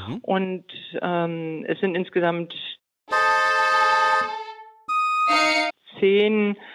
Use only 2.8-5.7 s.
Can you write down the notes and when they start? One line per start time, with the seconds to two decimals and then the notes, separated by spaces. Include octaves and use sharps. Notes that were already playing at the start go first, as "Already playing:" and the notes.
3.12 A4 C5 D#5 A5
4.89 D#6
5.29 D#4 F5 C#7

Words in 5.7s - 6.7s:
zehn